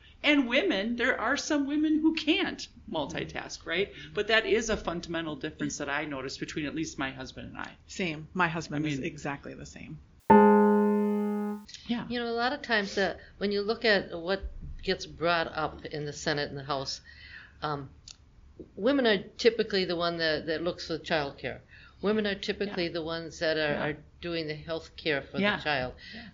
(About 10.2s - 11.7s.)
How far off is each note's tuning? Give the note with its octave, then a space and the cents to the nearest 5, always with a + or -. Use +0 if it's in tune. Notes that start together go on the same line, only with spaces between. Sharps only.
G#3 +0 C5 +0 A5 +0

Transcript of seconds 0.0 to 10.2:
And women, there are some women who can't multitask, right? But that is a fundamental difference that I noticed between at least my husband and I. Same. My husband I is exactly the same.